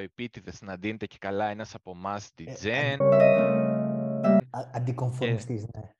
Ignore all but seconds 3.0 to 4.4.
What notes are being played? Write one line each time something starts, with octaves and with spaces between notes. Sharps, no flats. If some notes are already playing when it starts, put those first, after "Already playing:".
Already playing: C#3 G3 C4 A#4 C#5
E5
D#5
C#3 F3 A3
G3 A#3 E5